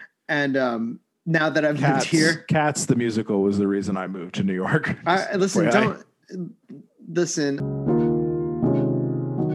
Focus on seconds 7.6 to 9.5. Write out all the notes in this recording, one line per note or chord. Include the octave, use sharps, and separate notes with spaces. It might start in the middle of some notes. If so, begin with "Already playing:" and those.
Already playing: C#2 C#3 F#3
D#2 D#3 A#3 F4
C3 D#3 G#3 C#4 F4
D#3 F#3